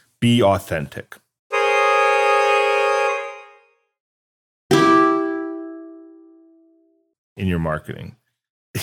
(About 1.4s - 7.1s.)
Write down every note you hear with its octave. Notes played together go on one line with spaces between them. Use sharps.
G#4 A#4 C5 C#5 D#6
E4 G4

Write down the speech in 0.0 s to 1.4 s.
Be authentic